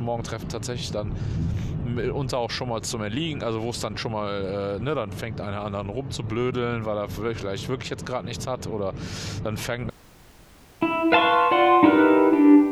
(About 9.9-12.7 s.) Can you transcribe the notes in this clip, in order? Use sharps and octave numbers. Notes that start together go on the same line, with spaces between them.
E4
B4 F5 A5 C6 C#6
F4 D5 F#5 C6
D#4 E4 G4 A#4 B4
D4 G4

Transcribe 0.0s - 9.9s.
Morgentreffen tatsächlich dann mitunter auch schon mal zum Erliegen, also wo es dann schon mal, äh, ne, dann fängt einer an rumzublödeln, weil er vielleicht wirklich jetzt gerade nichts hat oder dann fängt,